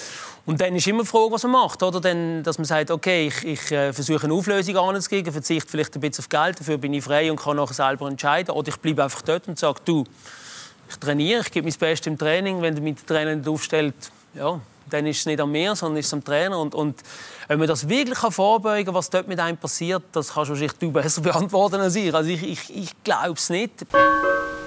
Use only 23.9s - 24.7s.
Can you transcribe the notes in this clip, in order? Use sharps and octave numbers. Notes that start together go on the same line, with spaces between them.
D#4 C#5 C#6
F#4 A#4 C#5